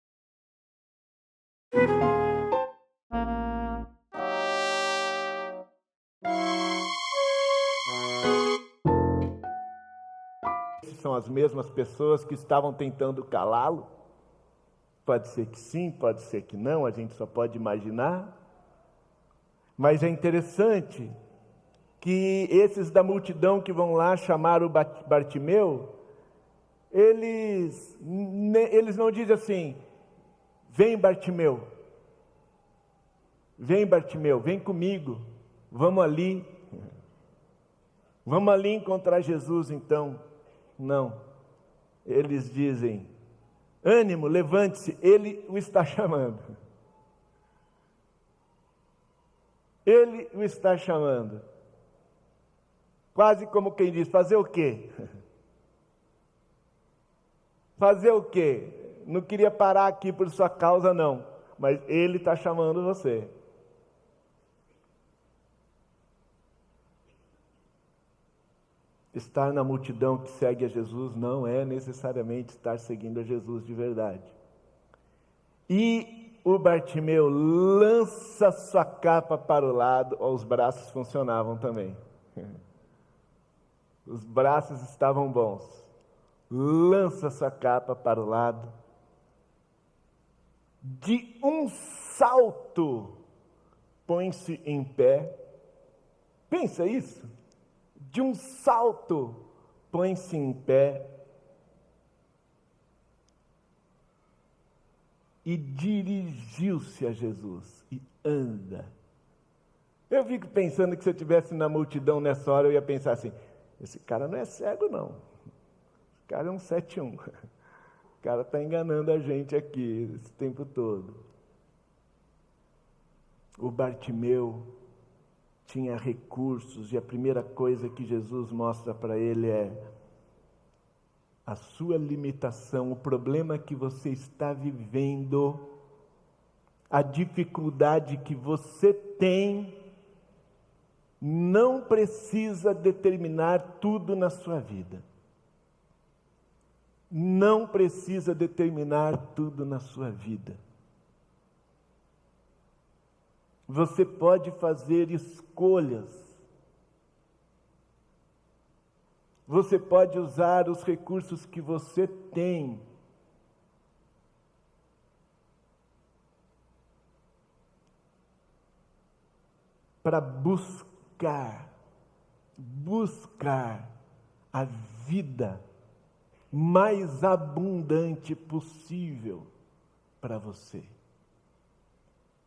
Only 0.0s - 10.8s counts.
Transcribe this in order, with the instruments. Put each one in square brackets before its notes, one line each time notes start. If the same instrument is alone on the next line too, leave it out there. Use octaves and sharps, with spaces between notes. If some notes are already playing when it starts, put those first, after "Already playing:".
[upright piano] E2 B2 C4 [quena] B4
[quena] G#4
[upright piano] D#1 F5 C6
C5 G5 A5
[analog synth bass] A1 [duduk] A#3
[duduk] A#3
[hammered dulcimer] F#3 A#3 D#4 [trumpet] G4
[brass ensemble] F#3 E4 [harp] F5 [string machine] C6 C#6
[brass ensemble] C#5
B2
[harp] B3 B4 [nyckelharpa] G#4
[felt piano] F1 F2 A#4 A5
F#5
F5 B5 D6